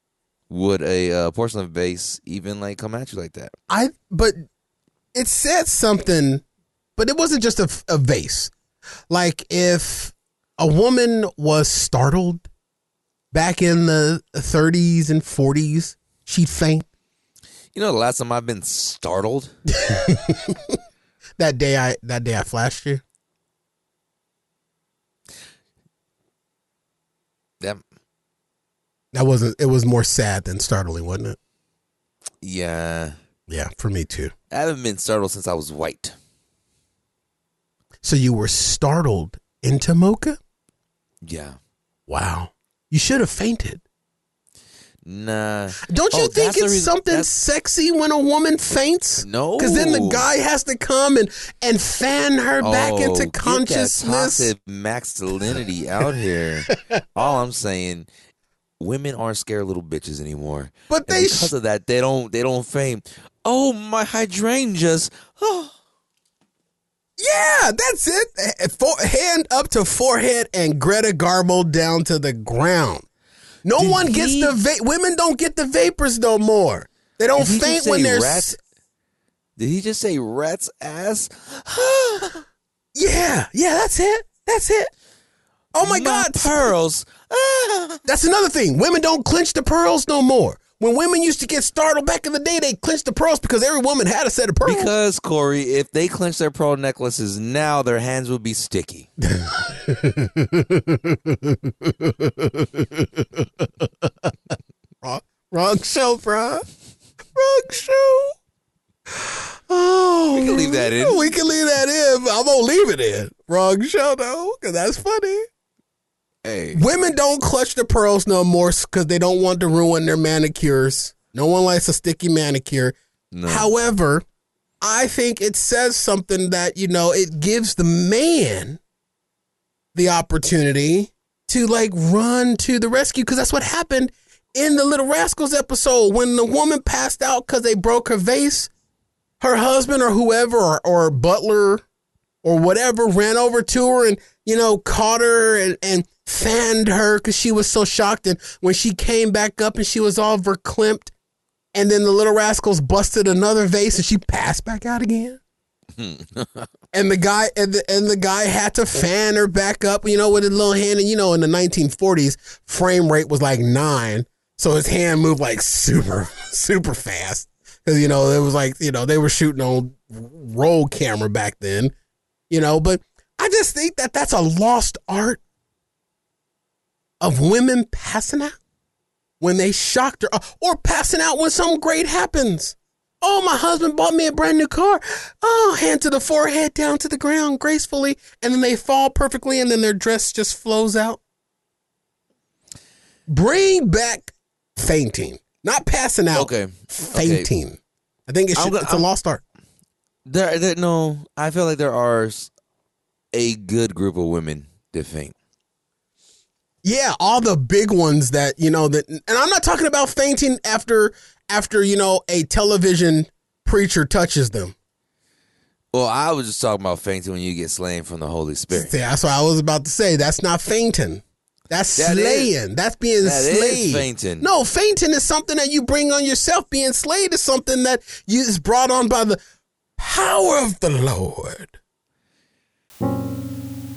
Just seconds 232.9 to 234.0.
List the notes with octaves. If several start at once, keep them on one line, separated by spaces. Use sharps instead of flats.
F#2 A#2 C4 C#4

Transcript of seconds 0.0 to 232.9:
would a uh, porcelain vase even like come at you like that? I but it said something, but it wasn't just a, a vase. Like if a woman was startled back in the 30s and 40s, she'd faint. You know, the last time I've been startled. That day I that day I flashed you. That That wasn't. It was more sad than startling, wasn't it? yeah, Yeah, for me too. I haven't been startled since I was white. So you were startled into mocha? Yeah, Wow. You should have fainted. nah. Don't you Oh, think it's reason- something that's- sexy when a woman faints? No, Because then the guy has to come and, and fan her back Oh, into get that consciousness. toxic masculinity out here. All I'm saying, women aren't scared little bitches anymore. But And they sh- because of that, they don't they don't faint. Oh my hydrangeas! Oh, Yeah, that's it. For, hand up to forehead and Greta Garbo down to the ground. No Did one gets the va- women don't get the vapors no more. They don't he faint when they're rat's- s- Did he just say rat's ass? Yeah, yeah, that's it. That's it. Oh my, God, pearls. That's another thing. Women don't clench the pearls no more. When women used to get startled back in the day, they clenched the pearls because every woman had a set of pearls. Because Corey, if they clench their pearl necklaces now, their hands would be sticky. wrong, wrong show, bro. Wrong show. Oh, We can leave that in. We can leave that in. I'm gonna leave it in. Wrong show though, because that's funny. Hey, Women don't clutch the pearls no more because they don't want to ruin their manicures. No one likes a sticky manicure. no. However, I think it says something that, you know, it gives the man the opportunity to like run to the rescue because that's what happened in the Little Rascals episode when the woman passed out because they broke her vase. Her husband or whoever or, or butler or whatever ran over to her and, you know, caught her and, and fanned her because she was so shocked. And when she came back up and she was all verklempt, and then the little rascals busted another vase and she passed back out again. Hmm. and the guy and the, and the guy had to fan her back up, you know, with his little hand. And you know, in the 1940s, frame rate was like nine, so his hand moved like super, super fast. Because you know, it was like you know they were shooting on roll camera back then, you know. But I just think that that's a lost art of women passing out when they shocked her, uh, or passing out when something great happens. Oh, my husband bought me a brand new car. Oh, hand to the forehead, down to the ground gracefully, and then they fall perfectly, and then their dress just flows out. Bring back fainting, not passing out. Okay. fainting. I think it should, go- it's a I'm- lost art. There, there, no, I feel like there are a good group of women that faint. Yeah, all the big ones that you know that, and I'm not talking about fainting after after you know a television preacher touches them. Well, I was just talking about fainting when you get slain from the Holy Spirit. Yeah, that's what I was about to say. That's not fainting. That's That is- slaying. That's being that is slayed. fainting. No, fainting is something that you bring on yourself. Being slayed is something that you is brought on by the power of the Lord.